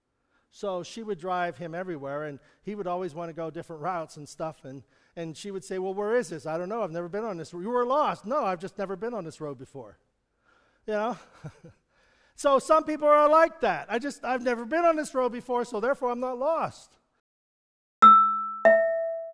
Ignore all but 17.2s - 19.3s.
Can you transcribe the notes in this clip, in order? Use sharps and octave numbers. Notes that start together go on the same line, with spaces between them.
E6
E5